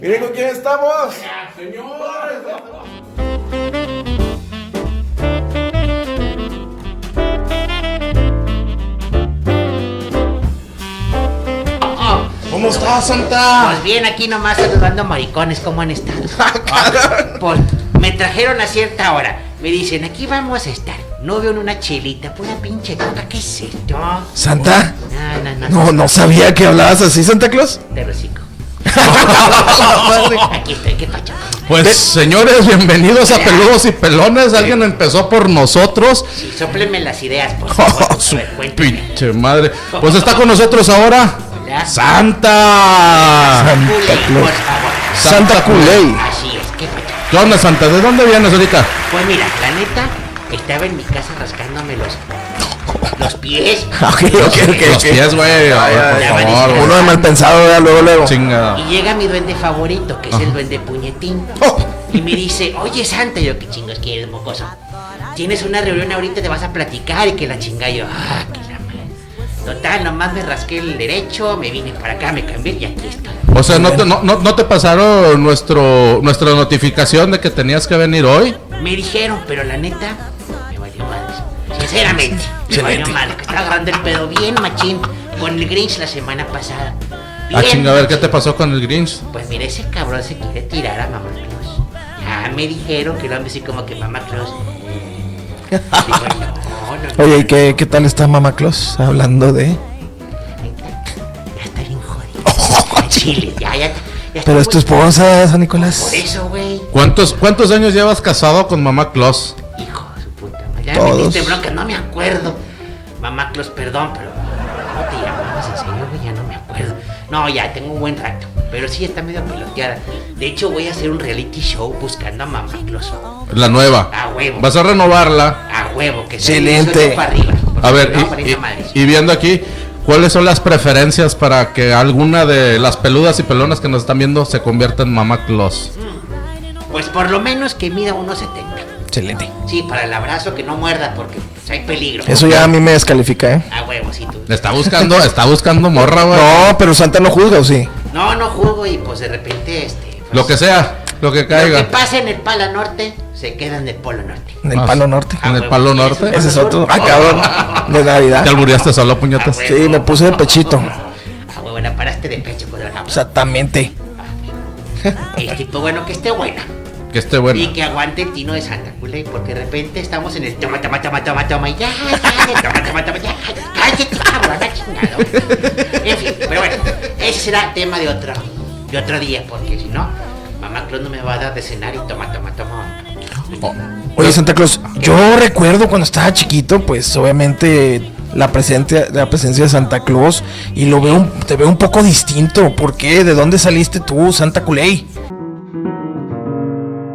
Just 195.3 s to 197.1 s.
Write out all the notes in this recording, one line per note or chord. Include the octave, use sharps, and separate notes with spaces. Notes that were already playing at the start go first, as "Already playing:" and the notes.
Already playing: F#3
E3
E3
F#3
D#3
C#3
A#2
C#3